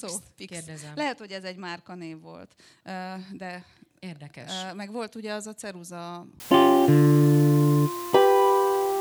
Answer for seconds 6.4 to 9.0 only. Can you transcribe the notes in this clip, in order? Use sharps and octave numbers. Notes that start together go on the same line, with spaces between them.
C#4 F4 G4
D3
G4 B4 B5